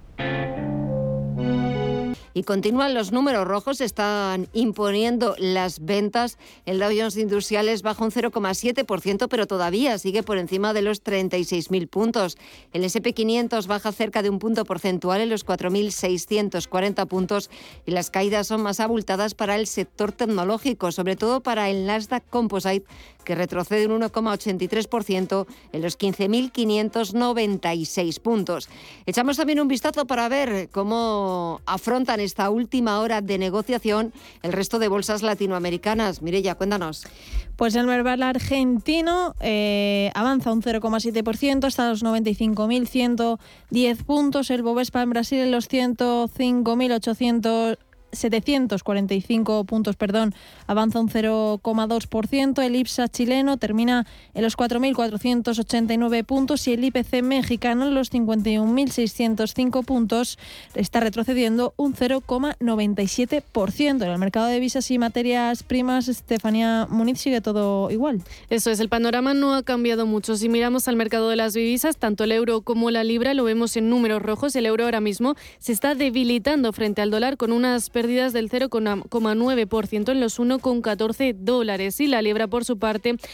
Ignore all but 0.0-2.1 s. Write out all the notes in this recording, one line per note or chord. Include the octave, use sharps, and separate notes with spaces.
C#3 A3 C4 F4
C#2 D4
C5
B2 B3 F#5
G#4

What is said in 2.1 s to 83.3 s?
Y continúan los números rojos, están imponiendo las ventas. El Dow Jones Industriales baja un 0,7%, pero todavía sigue por encima de los 36.000 puntos. El SP500 baja cerca de un punto porcentual en los 4.640 puntos y las caídas son más abultadas para el sector tecnológico, sobre todo para el Nasdaq Composite, que retrocede un 1,83% en los 15.596 puntos. Echamos también un vistazo para ver cómo afrontan esta última hora de negociación el resto de bolsas latinoamericanas. Mireya, cuéntanos. Pues el Merval argentino eh, avanza un 0,7% hasta los 95.110 puntos. El Bovespa en Brasil en los 105.800 745 puntos, perdón, avanza un 0,2%. El IPSA chileno termina en los 4.489 puntos y el IPC mexicano en los 51.605 puntos está retrocediendo un 0,97%. En el mercado de visas y materias primas, Estefanía Muniz sigue todo igual. Eso es, el panorama no ha cambiado mucho. Si miramos al mercado de las divisas, tanto el euro como la libra lo vemos en números rojos. El euro ahora mismo se está debilitando frente al dólar con unas del 0,9% en los 1,14 dólares y la libra por su parte